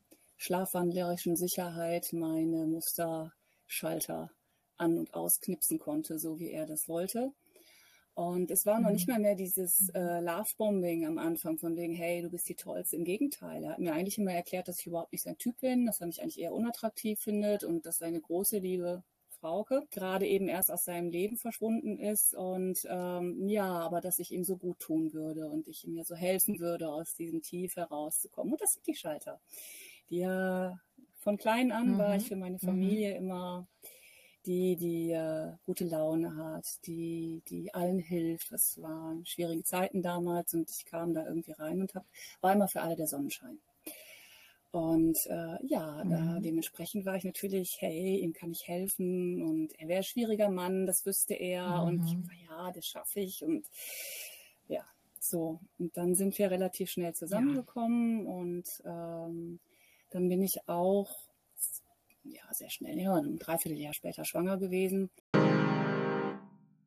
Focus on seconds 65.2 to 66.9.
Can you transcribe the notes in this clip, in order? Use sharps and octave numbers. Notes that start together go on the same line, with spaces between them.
C3 D#3 F3 G3 G#3 C4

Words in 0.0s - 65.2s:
schlafwandlerischen Sicherheit meine Musterschalter an- und ausknipsen konnte, so wie er das wollte. Und es war noch nicht mhm. mal mehr dieses äh, Love-Bombing am Anfang von wegen, hey, du bist die Tollste. Im Gegenteil, er hat mir eigentlich immer erklärt, dass ich überhaupt nicht sein Typ bin, dass er mich eigentlich eher unattraktiv findet und dass seine große Liebe Frauke gerade eben erst aus seinem Leben verschwunden ist und ähm, ja, aber dass ich ihm so gut tun würde und ich ihm ja so helfen würde, aus diesem Tief herauszukommen. Und das sind die Schalter. Die ja von klein an mhm. war ich für meine Familie mhm. immer die, die äh, gute Laune hat, die, die allen hilft. Das waren schwierige Zeiten damals und ich kam da irgendwie rein und hab, war immer für alle der Sonnenschein. Und äh, ja, mhm. da dementsprechend war ich natürlich, hey, ihm kann ich helfen und er wäre ein schwieriger Mann, das wüsste er mhm. und ich war, ja, das schaffe ich und ja, so. Und dann sind wir relativ schnell zusammengekommen ja. und ähm, dann bin ich auch ja, sehr schnell, ja, ein Dreivierteljahr später schwanger gewesen.